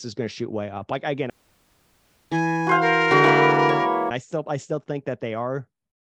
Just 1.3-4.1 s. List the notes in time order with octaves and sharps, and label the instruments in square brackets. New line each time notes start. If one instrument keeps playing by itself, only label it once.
[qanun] E3 [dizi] G#5
[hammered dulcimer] F#4 C5 F5
[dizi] A#4
[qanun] D3 G#3 [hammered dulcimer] F#4
[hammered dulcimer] E3 A#3 B5 [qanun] B4
[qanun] C#5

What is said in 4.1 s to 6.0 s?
I still I still think that they are